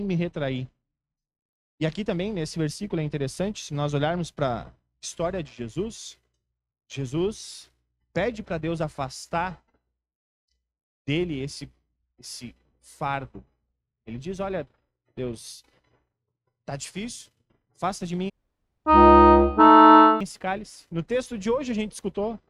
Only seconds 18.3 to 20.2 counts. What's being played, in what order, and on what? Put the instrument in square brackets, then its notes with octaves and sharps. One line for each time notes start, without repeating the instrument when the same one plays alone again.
[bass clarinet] C#2 [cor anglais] D#4
[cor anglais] A3 [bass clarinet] D#4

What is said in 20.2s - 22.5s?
esse cálice. No texto de hoje a gente escutou: